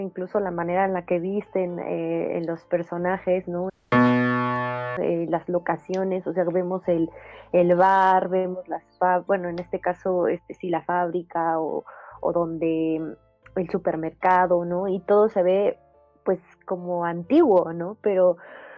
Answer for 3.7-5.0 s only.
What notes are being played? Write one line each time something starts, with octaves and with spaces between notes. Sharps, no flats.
B2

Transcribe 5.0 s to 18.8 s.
Eh, las locaciones, o sea, vemos el, el bar, vemos las, bueno, en este caso, este sí, la fábrica o, o donde el supermercado, ¿no? Y todo se ve, pues, como antiguo, ¿no? Pero